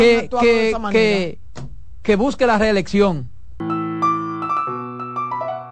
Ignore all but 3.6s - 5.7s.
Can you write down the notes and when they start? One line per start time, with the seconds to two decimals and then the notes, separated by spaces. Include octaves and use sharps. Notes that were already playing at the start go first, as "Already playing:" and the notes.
Already playing: A2 E3
3.70 E6
4.02 D6
4.42 E6
4.49 D6
4.57 E6
4.67 B2
5.00 E6
5.16 D6
5.31 B5
5.41 E5
5.48 F#5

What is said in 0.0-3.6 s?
han actuado de esa manera. Que, busque la reelección.